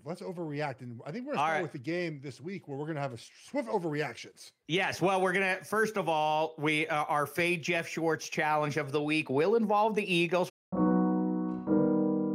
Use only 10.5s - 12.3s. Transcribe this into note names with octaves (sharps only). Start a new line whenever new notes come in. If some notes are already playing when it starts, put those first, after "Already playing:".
F#3 B3 D#4 F#4
D#3 G3 B3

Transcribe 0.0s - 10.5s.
Let's overreact. And I think we're going to start right. with the game this week where we're going to have a swift overreactions. Yes. Well, we're going to, first of all, we uh, our Fade Jeff Schwartz challenge of the week will involve the Eagles.